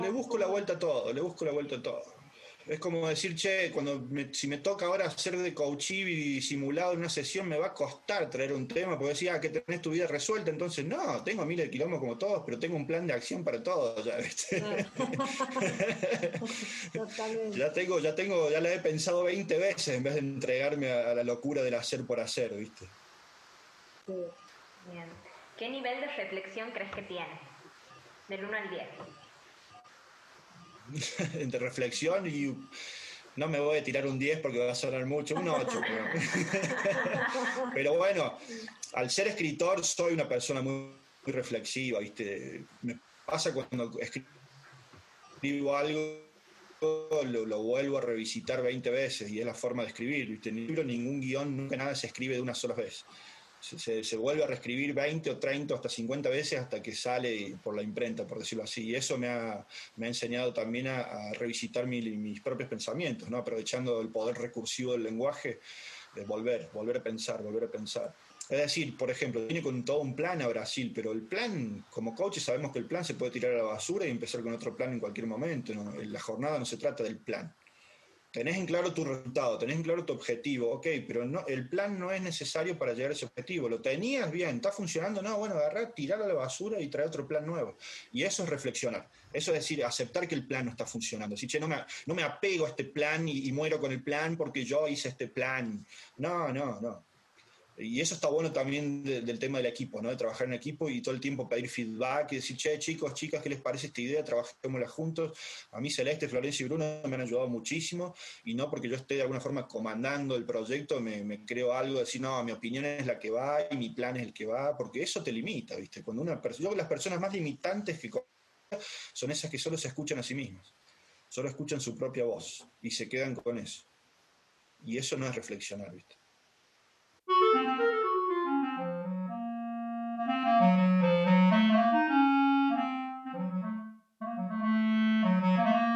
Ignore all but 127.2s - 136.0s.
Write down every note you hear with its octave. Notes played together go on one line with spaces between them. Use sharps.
F#4
A4
C4
C4
A#4
A4
F#4
F#4
F4
C#4
C4
F3
F#3
A#3
A#3
C4
A#3
F#3
F#3
F3
F#3
A3
A3
A#3
D#4
C#4
A#3
C4
C4
F3
F#3
F#3
A3
A3
A#3
F#3
A3
A3
F#3
F#3
A#3
A3
A#3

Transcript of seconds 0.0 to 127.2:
Le busco la vuelta a todo, le busco la vuelta a todo. Es como decir, che, cuando si me toca ahora hacer de y simulado en una sesión, me va a costar traer un tema, porque decía ah, que tenés tu vida resuelta, entonces no, tengo miles de kilómetros como todos, pero tengo un plan de acción para todos, ya, ya tengo, ya tengo, ya la he pensado 20 veces en vez de entregarme a, la locura del hacer por hacer, ¿viste? Bien. ¿Qué nivel de reflexión crees que tiene? Del 1 al 10. entre reflexión y no me voy a tirar un 10 porque va a sonar mucho, un 8. Pero, bueno, al ser escritor soy una persona muy, reflexiva, ¿viste? Me pasa cuando escribo algo, lo, lo, vuelvo a revisitar 20 veces y es la forma de escribir, ¿viste? En libro ningún guion, nunca nada se escribe de una sola vez se, vuelve a reescribir 20 o 30 o hasta 50 veces hasta que sale por la imprenta, por decirlo así. Y eso me ha, me ha enseñado también a, revisitar mis propios pensamientos, ¿no? aprovechando el poder recursivo del lenguaje, de volver, volver a pensar, volver a pensar. Es decir, por ejemplo, tiene con todo un plan a Brasil, pero el plan, como coaches sabemos que el plan se puede tirar a la basura y empezar con otro plan en cualquier momento. ¿no? La jornada no se trata del plan tenés en claro tu resultado, tenés en claro tu objetivo, ok, pero no, el plan no es necesario para llegar a ese objetivo. Lo tenías bien, está funcionando, no, bueno, agarrar, tirar a la basura y traer otro plan nuevo. Y eso es reflexionar. Eso es decir, aceptar que el plan no está funcionando. Si, che, no me, no me apego a este plan y muero con el plan porque yo hice este plan. No, no, no. Y eso está bueno también del tema del equipo, ¿no? De trabajar en equipo y todo el tiempo pedir feedback y decir, che, chicos, chicas, ¿qué les parece esta idea? Trabajémosla juntos. A mí Celeste, Florencia y Bruno me han ayudado muchísimo y no porque yo esté de alguna forma comandando el proyecto, me, creo algo de decir, no, mi opinión es la que va y mi plan es el que va, porque eso te limita, ¿viste? Cuando una yo las personas más limitantes que son esas que solo se escuchan a sí mismas, solo escuchan su propia voz y se quedan con eso. Y eso no es reflexionar, ¿viste?